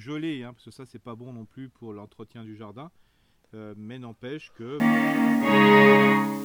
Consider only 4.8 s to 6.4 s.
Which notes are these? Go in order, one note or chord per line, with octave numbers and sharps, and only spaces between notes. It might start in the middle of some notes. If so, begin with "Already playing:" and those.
Already playing: D#3 A#3 C#4
C#3 G#3 D#4 G#4 C#5